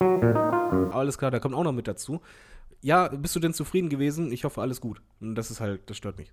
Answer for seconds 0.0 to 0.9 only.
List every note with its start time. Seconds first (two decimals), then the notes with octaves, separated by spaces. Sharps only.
0.01 F#3
0.22 A#2
0.35 D#4
0.53 F4
0.72 F#2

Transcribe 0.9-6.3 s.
Alles klar, der kommt auch noch mit dazu. Ja, bist du denn zufrieden gewesen? Ich hoffe, alles gut. Und das ist halt, das stört mich.